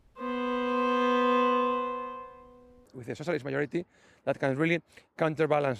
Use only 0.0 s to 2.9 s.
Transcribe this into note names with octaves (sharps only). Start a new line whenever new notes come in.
B3 C5